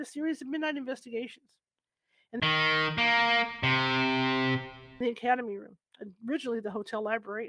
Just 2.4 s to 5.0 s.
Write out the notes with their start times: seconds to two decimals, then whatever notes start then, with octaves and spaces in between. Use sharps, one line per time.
2.43 D#3
2.98 A#3
3.63 C3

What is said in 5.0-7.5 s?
the Academy Room, originally the hotel library